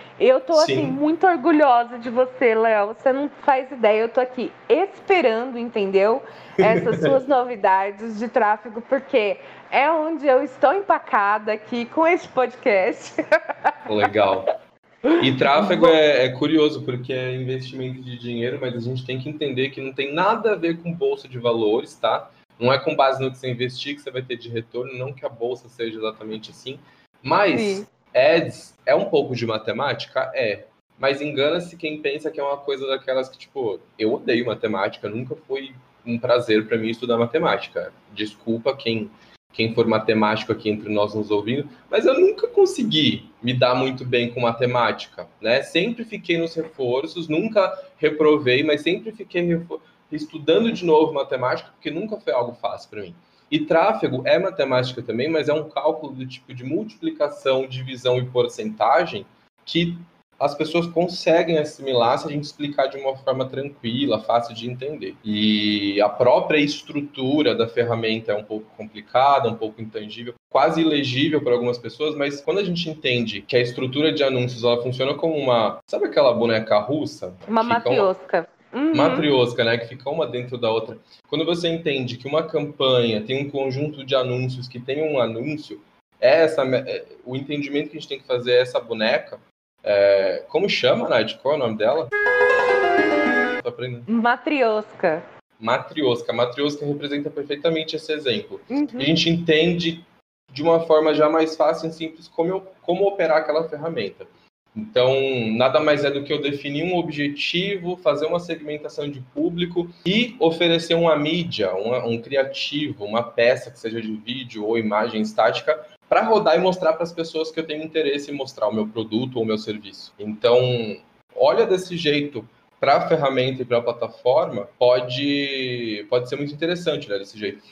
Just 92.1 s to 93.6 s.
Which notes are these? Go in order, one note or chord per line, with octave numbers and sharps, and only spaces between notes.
G#4
B4
B4
C5
B4
G4
F4
G4
D#4 G#4
D4
B3
G#4
B4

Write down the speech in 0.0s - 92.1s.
Eu tô assim, Sim. assim muito orgulhosa de você, Léo. Você não faz ideia, eu tô aqui esperando, entendeu? Essas suas novidades de tráfego, porque é onde eu estou empacada aqui com esse podcast. Legal. E tráfego é, é, curioso, porque é investimento de dinheiro, mas a gente tem que entender que não tem nada a ver com bolsa de valores, tá? Não é com base no que você investir que você vai ter de retorno, não que a bolsa seja exatamente assim. Mas Sim. ads é um pouco de matemática? É. Mas engana-se quem pensa que é uma coisa daquelas que, tipo, eu odeio matemática, nunca foi um prazer para mim estudar matemática. Desculpa quem quem for matemático aqui entre nós nos ouvindo, mas eu nunca consegui me dar muito bem com matemática, né? Sempre fiquei nos reforços, nunca reprovei, mas sempre fiquei estudando de novo matemática, porque nunca foi algo fácil para mim. E tráfego é matemática também, mas é um cálculo do tipo de multiplicação, divisão e porcentagem que as pessoas conseguem assimilar se a gente explicar de uma forma tranquila, fácil de entender. E a própria estrutura da ferramenta é um pouco complicada, um pouco intangível, quase ilegível para algumas pessoas, mas quando a gente entende que a estrutura de anúncios ela funciona como uma. Sabe aquela boneca russa? Uma matriosca. Uhum. Matriosca, né? Que fica uma dentro da outra. Quando você entende que uma campanha tem um conjunto de anúncios que tem um anúncio, é essa, é, o entendimento que a gente tem que fazer é essa boneca é, como chama, Nath? Qual é o nome dela?